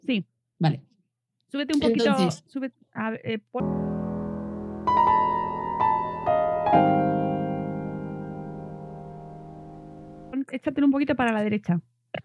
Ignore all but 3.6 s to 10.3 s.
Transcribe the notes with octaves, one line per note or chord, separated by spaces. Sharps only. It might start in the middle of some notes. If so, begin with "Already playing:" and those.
Already playing: E2 B2 G#3 C#4
B5
A#5
A5 B5
A5 B5
D#5 F5
G#5
G#2 D#3 G3 C4 F5 G5